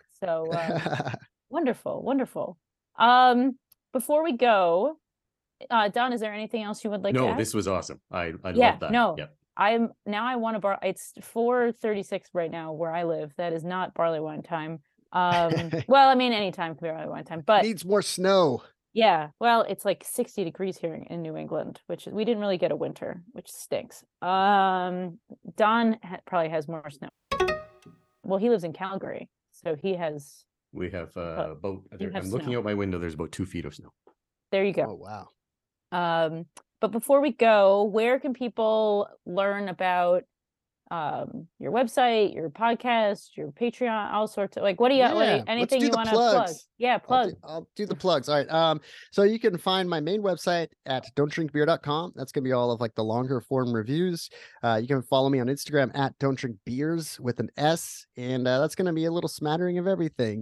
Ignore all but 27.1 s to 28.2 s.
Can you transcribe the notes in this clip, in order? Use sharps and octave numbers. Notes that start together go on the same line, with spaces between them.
C#5
F#4
D#5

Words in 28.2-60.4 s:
Well, he lives in Calgary, so he has. We have uh, about. you have I'm looking out my window. There's about two feet of snow. There you go. Oh go. wow. Um, but before we go, where can people learn about um your website, your podcast, your Patreon, all sorts of like what do you, what do you anything do you want to plug? Yeah, I'll plug. do, I'll do the plugs. All right. Um, so you can find my main website at don'tdrinkbeer.com. That's gonna be all of like the longer form reviews. Uh, you can follow me on Instagram at don't drink beers with an S, and uh, that's gonna be a little smattering of everything.